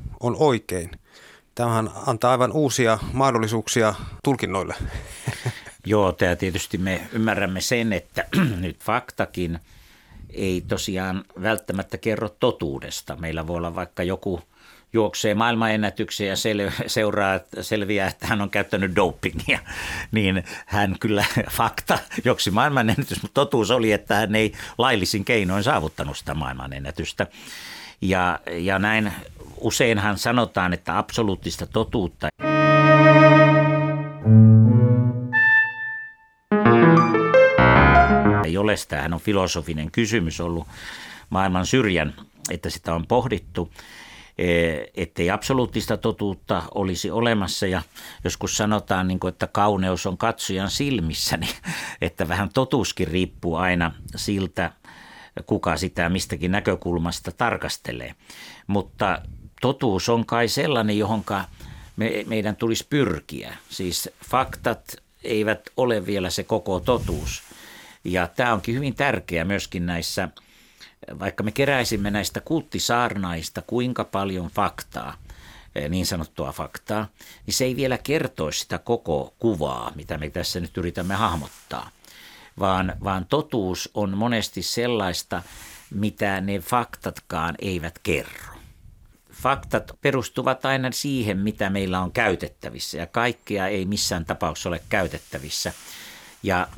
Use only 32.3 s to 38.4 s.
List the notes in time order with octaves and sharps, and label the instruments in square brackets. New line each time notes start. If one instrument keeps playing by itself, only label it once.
[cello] D3 D#4
[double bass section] A2
B2
[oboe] A5
[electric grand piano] G#3
A#2
E3
D6
A4
C5
B1
C#2
F5
G#3
G#2